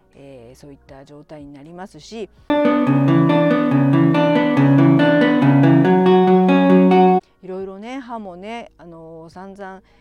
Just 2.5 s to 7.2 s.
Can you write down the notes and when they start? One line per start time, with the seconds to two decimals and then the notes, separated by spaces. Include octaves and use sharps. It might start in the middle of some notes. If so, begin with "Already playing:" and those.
Already playing: D4
2.65 B3
2.87 C#3
3.08 E3
3.29 D4
3.50 B3
3.71 C#3
3.93 E3
4.14 D4
4.35 B3
4.57 C#3
4.78 E3
4.99 D4
5.21 B3
5.42 C#3
5.63 E3
5.85 F#3
6.06 F#4
6.27 F#3
6.49 C#4
6.70 F#3
6.91 F#4